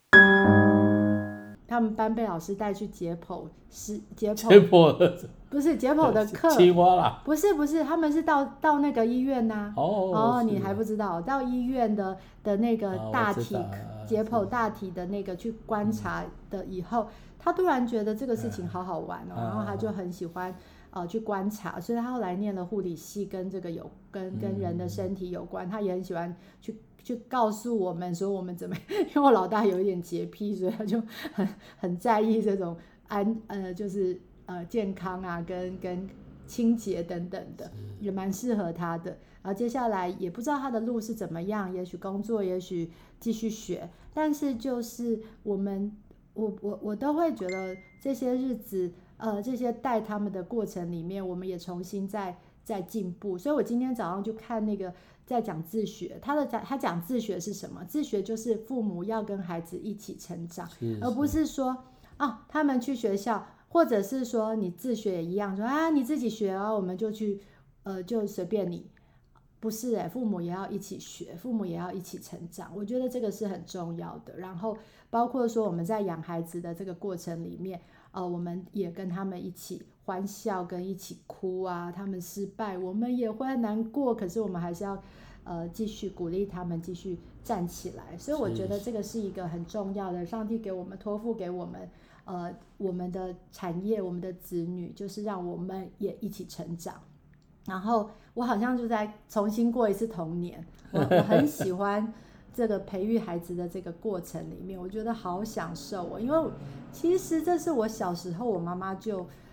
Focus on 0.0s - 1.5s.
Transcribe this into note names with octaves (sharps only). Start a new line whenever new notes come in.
G3 G#6
G#2